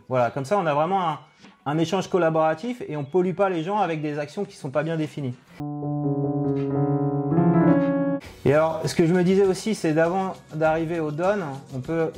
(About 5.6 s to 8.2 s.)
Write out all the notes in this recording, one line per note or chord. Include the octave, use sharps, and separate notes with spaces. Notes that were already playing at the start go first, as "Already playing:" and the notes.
Already playing: D3
D3
C#3
D3
C#3
C#3
D3
E3
F3
E4
D4
C#4